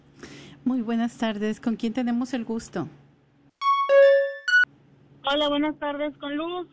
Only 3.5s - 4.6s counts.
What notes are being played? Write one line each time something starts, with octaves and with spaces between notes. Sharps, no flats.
C#6
C#5
A6
F#6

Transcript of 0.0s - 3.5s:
Muy buenas tardes, ¿con quién tenemos el gusto?